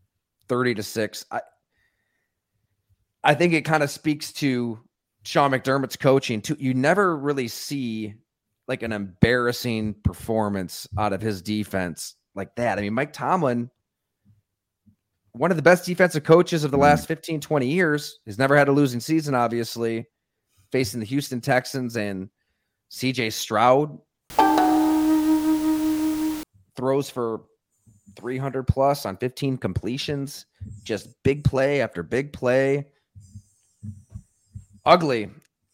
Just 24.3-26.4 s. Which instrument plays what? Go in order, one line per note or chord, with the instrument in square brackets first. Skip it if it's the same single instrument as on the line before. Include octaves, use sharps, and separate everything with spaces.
[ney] D#4 [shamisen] G4 G5 A5
[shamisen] F#3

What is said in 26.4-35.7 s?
throws for 300 plus on 15 completions, just big play after big play. Ugly.